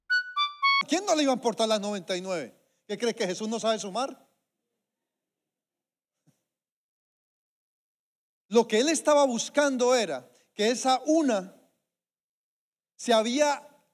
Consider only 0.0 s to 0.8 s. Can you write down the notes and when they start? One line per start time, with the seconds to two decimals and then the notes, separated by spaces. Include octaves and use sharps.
0.10 F#6
0.36 D6
0.62 C#6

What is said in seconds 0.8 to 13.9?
¿Quién no le iba a importar las 99? ¿Qué cree que Jesús no sabe sumar? Lo que él estaba buscando era que esa una se había,